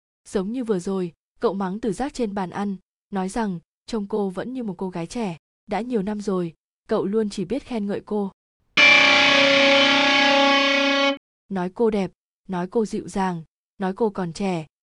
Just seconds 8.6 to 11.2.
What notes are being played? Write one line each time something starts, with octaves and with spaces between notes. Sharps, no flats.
C#4 D5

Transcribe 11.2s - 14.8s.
Nói cô đẹp, nói cô dịu dàng, nói cô còn trẻ,